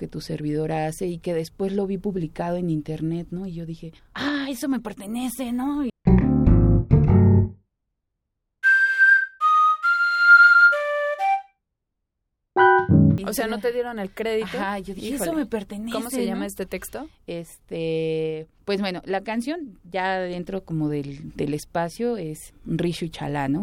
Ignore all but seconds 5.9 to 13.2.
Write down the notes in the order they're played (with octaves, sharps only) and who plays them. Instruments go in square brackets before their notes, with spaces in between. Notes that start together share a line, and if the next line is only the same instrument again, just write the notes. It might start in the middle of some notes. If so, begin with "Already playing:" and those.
[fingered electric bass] B1 F#3 G3
D2 C4
G#1 F2 A#2 F3
D#1 D2 D3 A#3
F1 G2 F#3 A3
[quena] G6
D#6
F6
D5
G5
[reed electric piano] F#4 G5 B5 F#6 G6
F#2 A#2 D#3 G#3 C#4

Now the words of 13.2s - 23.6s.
o sea, no te dieron el crédito. Ajá, yo dije, eso me pertenece. ¿Cómo se llama este texto? Este, pues bueno, la canción ya dentro como del, del espacio es Rishu Chalá, ¿no?